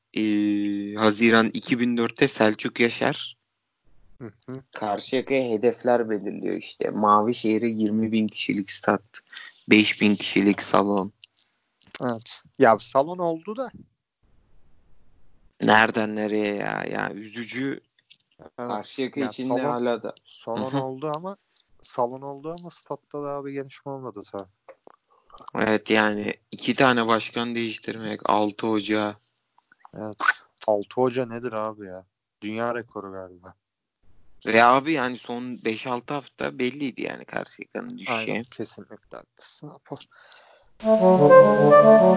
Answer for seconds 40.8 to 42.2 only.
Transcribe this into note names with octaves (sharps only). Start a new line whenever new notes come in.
A3
F#3
D3
C5
G#3
D3
D5
A3
F#3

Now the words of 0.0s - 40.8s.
e, Haziran 2004'te Selçuk Yaşar Hı hı. Karşıyaka'ya hedefler belirliyor işte. Mavi şehre 20 bin kişilik stat, 5 bin kişilik salon. Evet. Ya salon oldu da. Nereden nereye ya? Ya üzücü. Evet. Karşıyaka Ya için salon- de hala da. Salon oldu ama salon oldu ama statta daha bir gelişme olmadı tabii. Evet yani iki tane başkan değiştirmek, 6 hoca. Evet. 6 hoca nedir abi ya? Dünya rekoru galiba. Ve abi yani son 5-6 hafta belliydi yani Karşıyaka'nın düşeceği. Aynen kesinlikle haklısın.